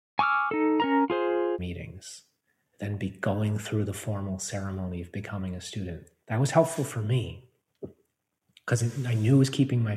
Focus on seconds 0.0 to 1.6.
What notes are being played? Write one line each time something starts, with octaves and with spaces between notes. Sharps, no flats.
G#5 C#6 D6 E6 F6
D#4 A4
C#4 A#4 A#5
F4 G#4 C5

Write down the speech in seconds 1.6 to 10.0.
meetings, then be going through the formal ceremony of becoming a student. That was helpful for me because I knew it was keeping my